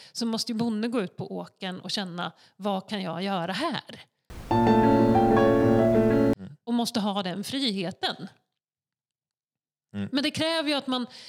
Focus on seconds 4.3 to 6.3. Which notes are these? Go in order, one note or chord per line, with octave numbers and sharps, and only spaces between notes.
A#2 A5
A3 A5
C#4
A#2
A#2 G5
A3
C#5
C#4
A#2
A#2 E5
A3
C#4